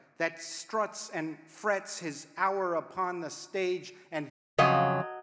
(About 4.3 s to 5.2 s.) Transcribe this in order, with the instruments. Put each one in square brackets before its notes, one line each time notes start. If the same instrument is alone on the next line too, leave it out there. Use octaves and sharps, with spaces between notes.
[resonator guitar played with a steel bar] F2 C#3 F#3 D#5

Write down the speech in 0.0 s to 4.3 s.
that struts and frets his hour upon the stage and